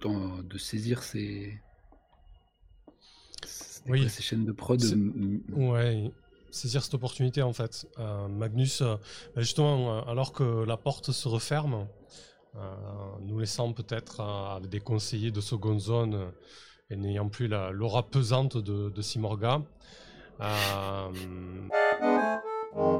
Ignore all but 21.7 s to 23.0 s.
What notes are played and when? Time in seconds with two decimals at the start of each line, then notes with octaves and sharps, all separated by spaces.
21.71 G#4 D5 D#5 F5 F#5 A5
22.01 G#3 B3 D4 D#5 F#5
22.16 A3 C5 G#5
22.44 A4
22.73 F2 D#3 G#3